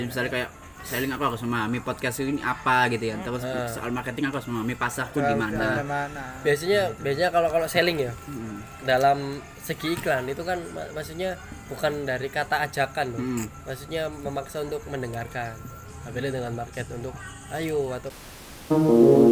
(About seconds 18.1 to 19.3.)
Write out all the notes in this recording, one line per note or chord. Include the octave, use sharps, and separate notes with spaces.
D#3
A#2
C#3
A#2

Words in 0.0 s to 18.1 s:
misalnya kayak selling aku harus memahami podcast ini apa gitu ya. Terus soal marketing aku harus memahami pasarku di mana. mana biasanya biasanya kalau kalau selling ya Hmm. dalam segi iklan itu kan mak- maksudnya bukan dari kata ajakan loh. Hmm. maksudnya memaksa untuk mendengarkan beda dengan market untuk ayo atau